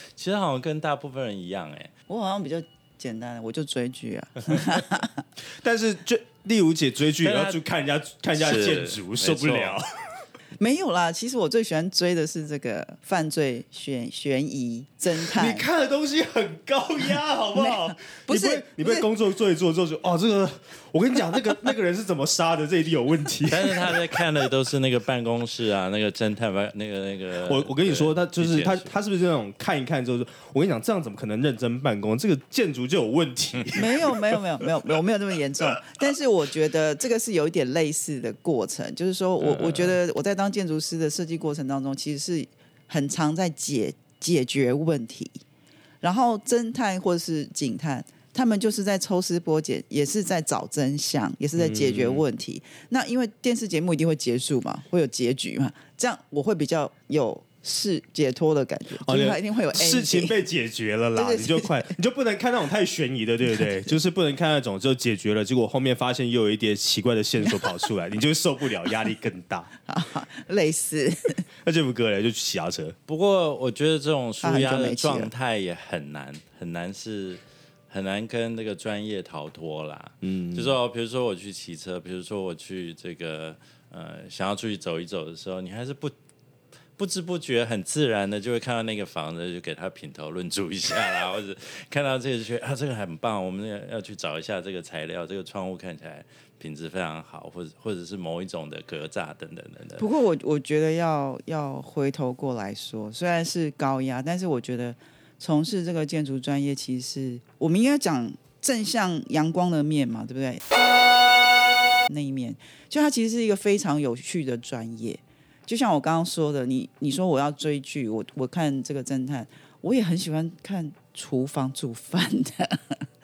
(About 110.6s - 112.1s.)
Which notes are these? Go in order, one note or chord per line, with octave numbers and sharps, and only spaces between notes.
B3 F#5